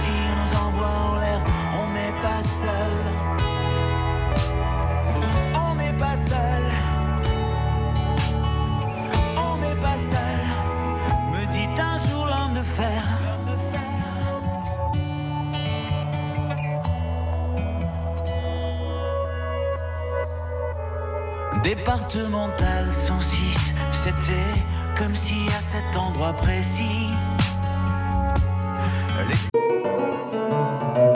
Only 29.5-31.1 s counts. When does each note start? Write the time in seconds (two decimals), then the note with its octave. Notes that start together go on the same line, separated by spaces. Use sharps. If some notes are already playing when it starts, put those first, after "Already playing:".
29.54 A#4
29.69 F#4
29.84 G2
29.98 C#4
30.12 C#5
30.32 A3
30.51 D3
30.64 C#3
30.80 A#2
30.95 B2